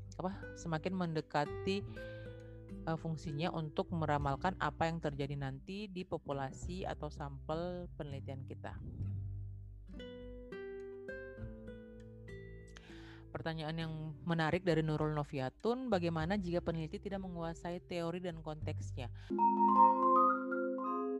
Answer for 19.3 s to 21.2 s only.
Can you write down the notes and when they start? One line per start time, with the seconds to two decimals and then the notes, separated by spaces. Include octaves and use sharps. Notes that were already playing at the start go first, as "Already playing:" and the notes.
Already playing: G#3 C4 F4
19.39 A#5
19.57 A#5
19.68 C6
19.75 C4 F4 C5 A#5
19.89 C6
20.03 C6
20.16 D#6
20.29 F6
20.51 F6
20.78 C6
20.84 C4 G#4 F5 D#6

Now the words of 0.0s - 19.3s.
apa semakin mendekati uh, fungsinya untuk meramalkan apa yang terjadi nanti di populasi atau sampel penelitian kita. Pertanyaan yang menarik dari Nurul Noviatun, bagaimana jika peneliti tidak menguasai teori dan konteksnya?